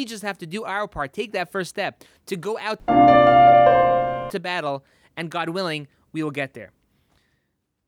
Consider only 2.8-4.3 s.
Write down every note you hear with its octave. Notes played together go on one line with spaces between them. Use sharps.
C3 A#3 D4 F4 F5
D5
F5
D5
C5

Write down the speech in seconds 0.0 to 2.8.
just have to do our part, take that first step to go out